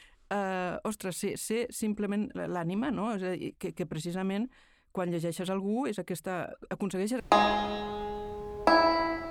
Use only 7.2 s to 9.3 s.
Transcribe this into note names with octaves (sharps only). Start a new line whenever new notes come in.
G#3
E4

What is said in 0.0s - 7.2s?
Uh, ostres, sé, sé simplement l'ànima, no? És a dir, que, que precisament quan llegeixes algú és aquesta, aconsegueixes